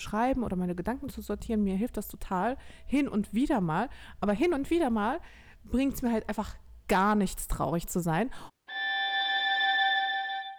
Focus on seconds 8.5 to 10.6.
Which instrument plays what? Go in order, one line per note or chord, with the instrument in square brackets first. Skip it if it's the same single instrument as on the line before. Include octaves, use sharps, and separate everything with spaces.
[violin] G5 A6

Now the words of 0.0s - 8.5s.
schreiben oder meine Gedanken zu sortieren. Mir hilft das total hin und wieder mal. Aber hin und wieder mal bringt es mir halt einfach gar nichts traurig zu sein.